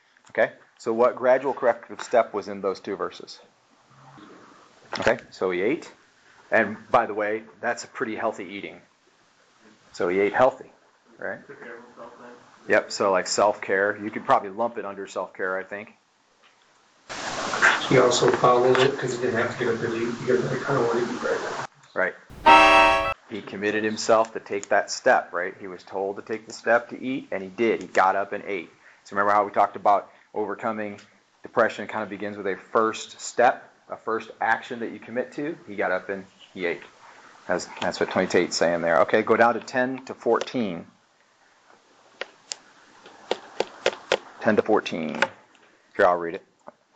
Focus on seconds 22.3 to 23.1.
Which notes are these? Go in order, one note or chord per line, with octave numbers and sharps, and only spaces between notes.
G3 D#4 C#5 E5 G5 A#5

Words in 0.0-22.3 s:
Okay, so what gradual corrective step was in those two verses? Okay, so he ate. And by the way, that's a pretty healthy eating. So he ate healthy, right? Took care of himself then. Yep, so like self care. You could probably lump it under self care, I think. He also followed it because he didn't have to get up and eat. Goes, I kind of want to eat right now. Right.